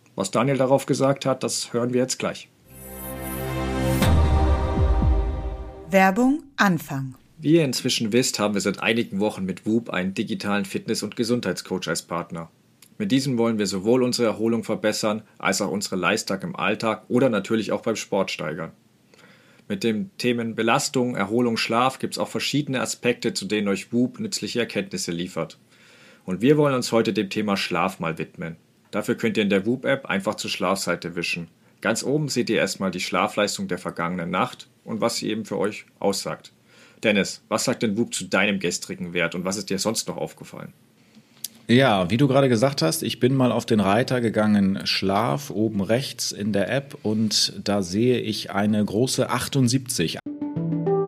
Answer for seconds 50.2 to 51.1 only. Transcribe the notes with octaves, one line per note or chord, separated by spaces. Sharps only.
D4
D4
E3
D4
G4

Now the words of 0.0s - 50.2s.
was Daniel darauf gesagt hat, das hören wir jetzt gleich. Werbung Anfang. Wie ihr inzwischen wisst, haben wir seit einigen Wochen mit Whoop einen digitalen Fitness- und Gesundheitscoach als Partner. Mit diesem wollen wir sowohl unsere Erholung verbessern, als auch unsere Leistung im Alltag oder natürlich auch beim Sport steigern. Mit den Themen Belastung, Erholung, Schlaf gibt es auch verschiedene Aspekte, zu denen euch Whoop nützliche Erkenntnisse liefert. Und wir wollen uns heute dem Thema Schlaf mal widmen. Dafür könnt ihr in der Whoop-App einfach zur Schlafseite wischen. Ganz oben seht ihr erstmal die Schlafleistung der vergangenen Nacht und was sie eben für euch aussagt. Dennis, was sagt denn Whoop zu deinem gestrigen Wert und was ist dir sonst noch aufgefallen? Ja, wie du gerade gesagt hast, ich bin mal auf den Reiter gegangen, Schlaf oben rechts in der App und da sehe ich eine große 78.